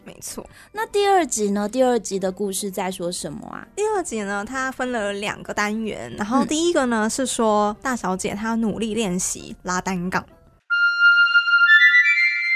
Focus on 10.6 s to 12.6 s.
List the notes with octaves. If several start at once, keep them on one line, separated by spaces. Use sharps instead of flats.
F6
A6
B6
B6
D7
C7
C7